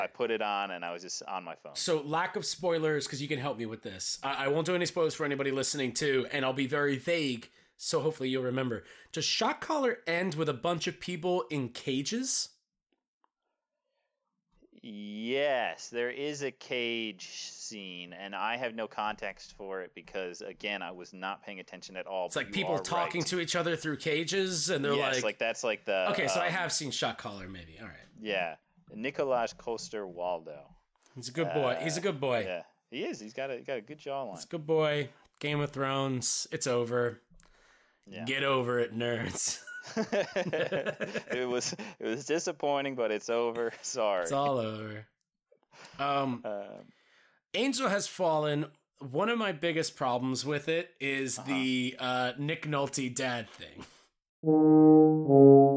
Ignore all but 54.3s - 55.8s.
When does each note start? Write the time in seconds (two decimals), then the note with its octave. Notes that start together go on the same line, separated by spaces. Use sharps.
54.46 D#3
55.27 C#3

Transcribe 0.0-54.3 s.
I put it on and I was just on my phone. So lack of spoilers because you can help me with this. I, I won't do any spoilers for anybody listening too, and I'll be very vague. So hopefully you'll remember. Does Shot Caller end with a bunch of people in cages? Yes, there is a cage scene, and I have no context for it because, again, I was not paying attention at all. It's like people talking to each other through cages, and they're yes, like, like, that's like the. okay, so I um, have seen Shot Caller, maybe. All right, Yeah, Nikolaj Coster-Waldau. he's a good boy. He's a good boy. Yeah, he is. He's got a got a good jawline. He's a good boy. Game of Thrones. It's over. Yeah. Get over it, nerds. it was it was disappointing, but it's over. Sorry. It's all over. Um, Um, Angel has fallen. One of my biggest problems with it is Uh-huh. the uh, Nick Nolte dad thing.